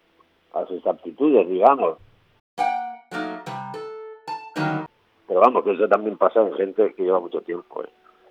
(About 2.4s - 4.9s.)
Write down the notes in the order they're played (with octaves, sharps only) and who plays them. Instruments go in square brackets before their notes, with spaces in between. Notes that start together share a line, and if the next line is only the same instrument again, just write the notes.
[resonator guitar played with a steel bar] A#3 F#5 G5
F#3 A3 A#3 D#4
C3 G3
A4
A5
D3 D#3 F#3 G3 A#3 D#4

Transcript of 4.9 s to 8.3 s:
Pero vamos, que eso también pasa en gente que lleva mucho tiempo. ¿eh?